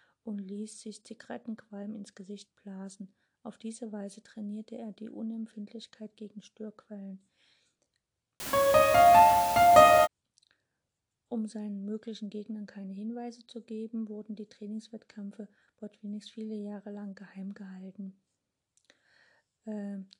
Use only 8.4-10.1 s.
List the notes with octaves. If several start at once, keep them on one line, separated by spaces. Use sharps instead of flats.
C#5
D#5
F5
A5
F5
D#5